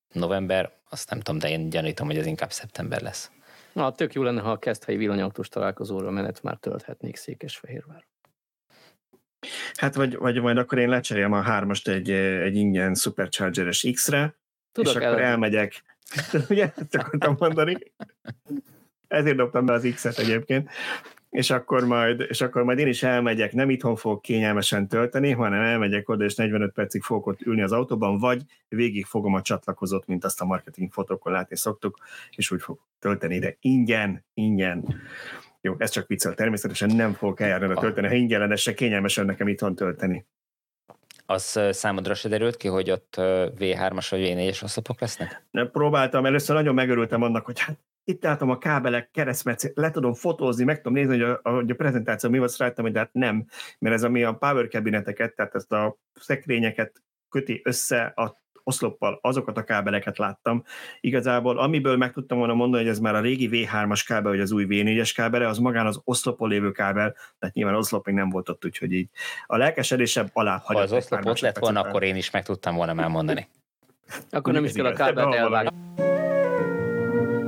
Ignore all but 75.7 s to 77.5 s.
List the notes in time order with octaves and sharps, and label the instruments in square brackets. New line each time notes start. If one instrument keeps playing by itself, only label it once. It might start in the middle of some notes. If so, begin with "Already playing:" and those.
Already playing: [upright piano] F3
[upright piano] C#3 F3 [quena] C#5
[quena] D#5
C#5
B4
[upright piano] C#3 F3 [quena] A#4
[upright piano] A#2 C#3
A#2 C#3
B2
A#2 C#3